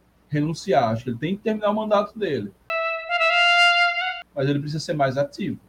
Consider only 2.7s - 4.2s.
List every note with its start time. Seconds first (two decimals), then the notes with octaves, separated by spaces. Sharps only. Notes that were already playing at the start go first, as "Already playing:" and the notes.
Already playing: E5
3.08 F5
3.19 E5
3.30 F5
3.96 F5
4.01 F#5